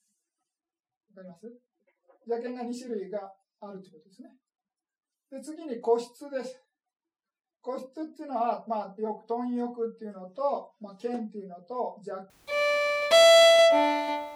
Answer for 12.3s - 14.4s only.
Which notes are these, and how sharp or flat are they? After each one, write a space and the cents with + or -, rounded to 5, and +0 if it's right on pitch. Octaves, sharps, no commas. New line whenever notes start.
D5 -10
E5 +15
D4 +5